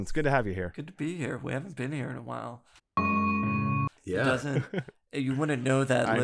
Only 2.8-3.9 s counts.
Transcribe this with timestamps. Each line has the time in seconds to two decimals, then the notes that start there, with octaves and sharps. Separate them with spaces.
2.97 F#2 G#3 C#6
3.43 A2 C#3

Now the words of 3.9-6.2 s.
It Yeah. doesn't you wouldn't know that I know.